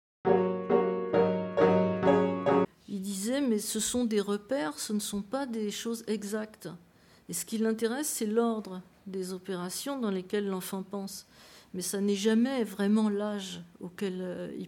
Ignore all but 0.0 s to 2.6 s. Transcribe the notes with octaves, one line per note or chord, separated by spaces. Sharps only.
F#3 A#3 F#4 C#5
F#3 A#3 F#4 C#5
F#3 D#4 A#4 C#5
F#3 D#4 A#4 C#5
F#3 C#4 G#4 C#5
F#3 C#4 G#4 C#5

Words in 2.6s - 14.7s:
il disait mais ce sont des repères, ce ne sont pas des choses exactes. Et ce qui l'intéresse, c'est l'ordre des opérations dans lesquelles l'enfant pense. Mais ça n'est jamais vraiment l'âge auquel euh,